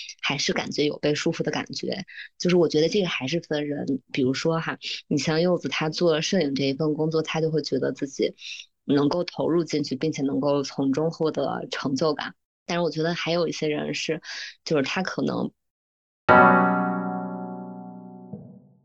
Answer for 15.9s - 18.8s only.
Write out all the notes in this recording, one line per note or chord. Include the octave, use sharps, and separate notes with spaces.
B2 F#3 G3 C#4 F#4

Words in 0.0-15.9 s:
还是感觉有被束缚的感觉？就是我觉得这个还是分人，比如说哈，你像柚子他做摄影这一份工作，他就会觉得自己能够投入进去，并且能够从中获得成就感。但是我觉得还有一些人是，就是他可能。